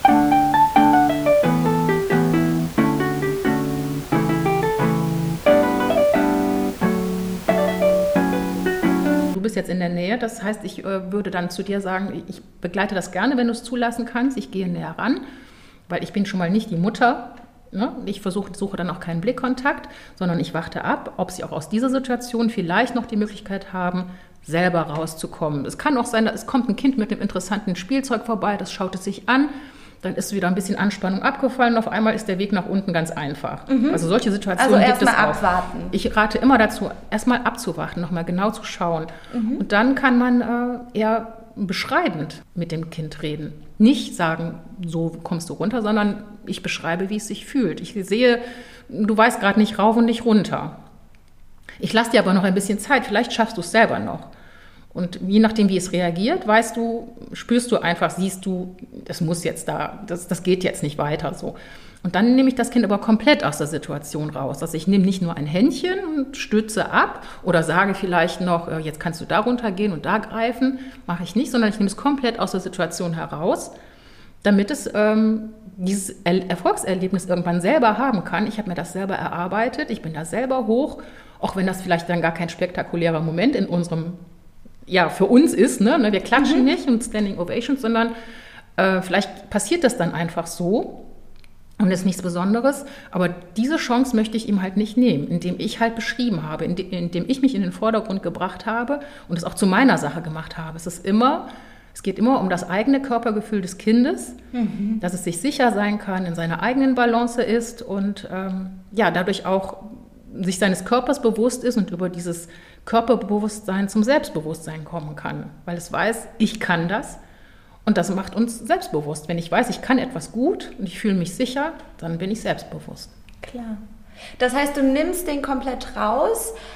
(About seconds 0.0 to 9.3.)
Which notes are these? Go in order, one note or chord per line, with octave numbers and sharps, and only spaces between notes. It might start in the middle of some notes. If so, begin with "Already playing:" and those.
G5
D3 A3 D4 F#5
G5
A5
D3 A3 D4 G5
F#5
E5
D5
A2 E3 B3 B4
A4
G4
A2 E3 B3 G4
E4
D3 A3 C#4 E4
F#4
G4
D3 A3 C#4 F#4
C#3 E3 A3 E4
E4
G4
A4
C#3 E3 A3 B4
A2 G3 B3 D4 D5
B4
B4
E5
D5
A2 G3 B3 D4 E5
A2 F#3 A3
A2 F#3 A3 E5
D5
E5
D5
A2 F#3 C#4 B4
B4
F#4
A2 F#3 C#4 E4
D4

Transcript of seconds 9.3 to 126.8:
Du bist jetzt in der Nähe. Das heißt, ich äh, würde dann zu dir sagen, ich begleite das gerne, wenn du es zulassen kannst. Ich gehe näher ran, weil ich bin schon mal nicht die Mutter. Ne? Ich versuche, suche dann auch keinen Blickkontakt, sondern ich warte ab, ob sie auch aus dieser Situation vielleicht noch die Möglichkeit haben, selber rauszukommen. Es kann auch sein, es kommt ein Kind mit einem interessanten Spielzeug vorbei, das schaut es sich an dann ist wieder ein bisschen Anspannung abgefallen. Auf einmal ist der Weg nach unten ganz einfach. Mhm. Also solche Situationen also gibt es auch. abwarten. Ich rate immer dazu, erstmal abzuwarten, nochmal genau zu schauen. Mhm. Und dann kann man äh, eher beschreibend mit dem Kind reden. Nicht sagen, so kommst du runter, sondern ich beschreibe, wie es sich fühlt. Ich sehe, du weißt gerade nicht rauf und nicht runter. Ich lasse dir aber noch ein bisschen Zeit, vielleicht schaffst du es selber noch. Und je nachdem, wie es reagiert, weißt du, spürst du einfach, siehst du, das muss jetzt da, das, das geht jetzt nicht weiter so. Und dann nehme ich das Kind aber komplett aus der Situation raus. Also ich nehme nicht nur ein Händchen und stütze ab oder sage vielleicht noch, äh, jetzt kannst du da runtergehen und da greifen. Mache ich nicht, sondern ich nehme es komplett aus der Situation heraus, damit es ähm, dieses Erfolgserlebnis irgendwann selber haben kann. Ich habe mir das selber erarbeitet, ich bin da selber hoch, auch wenn das vielleicht dann gar kein spektakulärer Moment in unserem ja, für uns ist. Ne? ne wir klatschen mhm. nicht und Standing Ovations, sondern äh, vielleicht passiert das dann einfach so und ist nichts Besonderes. Aber diese Chance möchte ich ihm halt nicht nehmen, indem ich halt beschrieben habe, indem, indem ich mich in den Vordergrund gebracht habe und es auch zu meiner Sache gemacht habe. Es ist immer es geht immer um das eigene Körpergefühl des Kindes, mhm. dass es sich sicher sein kann, in seiner eigenen Balance ist und ähm, ja, dadurch auch sich seines Körpers bewusst ist und über dieses Körperbewusstsein zum Selbstbewusstsein kommen kann, weil es weiß, ich kann das und das macht uns selbstbewusst. Wenn ich weiß, ich kann etwas gut und ich fühle mich sicher, dann bin ich selbstbewusst. Klar. Das heißt, du nimmst den komplett raus